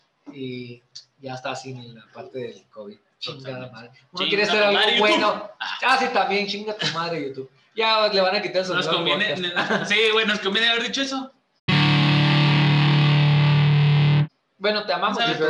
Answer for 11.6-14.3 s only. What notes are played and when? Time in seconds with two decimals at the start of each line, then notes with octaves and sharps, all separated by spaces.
11.69 D3 F#3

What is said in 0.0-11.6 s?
y ya está sin la parte del COVID. Chingada madre. Uno Chinga quiere hacer algo madre, bueno. Ah, sí, también, chinga tu madre, YouTube. Ya le van a quitar su Nos conviene. Sí, güey, nos conviene haber dicho eso.